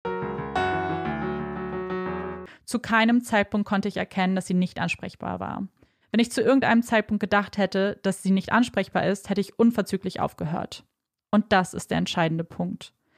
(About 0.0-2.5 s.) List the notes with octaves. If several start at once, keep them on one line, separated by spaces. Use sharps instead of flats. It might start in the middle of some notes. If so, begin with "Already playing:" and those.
F#3 A#4
C#2
C#2
F#2 F#4
E3
E3
D2
F#3
D2
F#3
F#3
F#3
E2
F#3